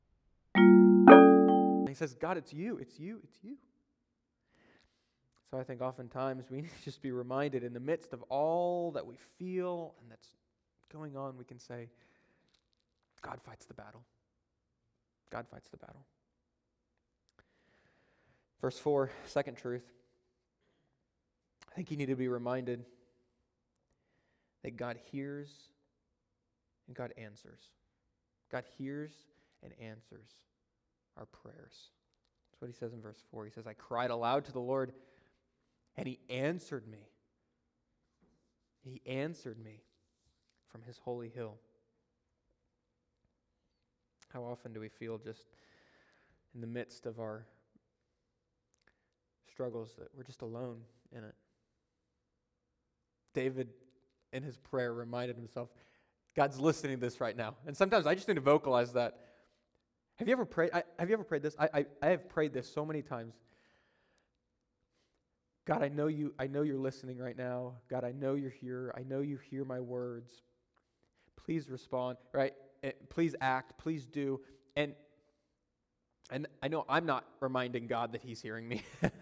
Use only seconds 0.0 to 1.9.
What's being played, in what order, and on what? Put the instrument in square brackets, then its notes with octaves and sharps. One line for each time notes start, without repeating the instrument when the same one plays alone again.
[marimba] G3 A#3 F4
[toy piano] C#4 A4 D5
[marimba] G5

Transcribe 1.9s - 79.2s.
He says, God, it's you. It's you. It's you. So I think oftentimes we need to just be reminded in the midst of all that we feel and that's going on, we can say, God fights the battle. God fights the battle. Verse 4, second truth. I think you need to be reminded that God hears and God answers. God hears and answers our prayers. That's what he says in verse 4. He says, I cried aloud to the Lord, and he answered me. He answered me from his holy hill. How often do we feel just in the midst of our struggles that we're just alone in it? David in his prayer reminded himself, God's listening to this right now. And sometimes I just need to vocalize that. Have you ever prayed? I, have you ever prayed this? I, I, I have prayed this so many times. God, I know you. I know you're listening right now. God, I know you're here. I know you hear my words. Please respond. Right? Please act. Please do. And and I know I'm not reminding God that He's hearing me.